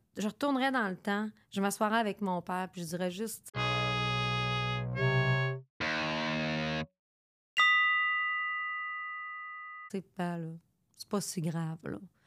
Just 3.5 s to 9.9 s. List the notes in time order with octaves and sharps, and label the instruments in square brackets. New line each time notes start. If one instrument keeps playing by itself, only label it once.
[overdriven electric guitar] B1 [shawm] G#4
[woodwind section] C3 [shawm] C#5
[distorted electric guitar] D#2
[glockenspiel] D#6 B6 F7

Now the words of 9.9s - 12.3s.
sais, pas là, c'est pas si grave, là.